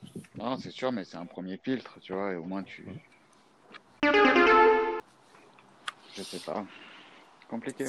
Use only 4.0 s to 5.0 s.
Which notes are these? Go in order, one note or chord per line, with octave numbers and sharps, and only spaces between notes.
D4
G#4
C4
F4
A4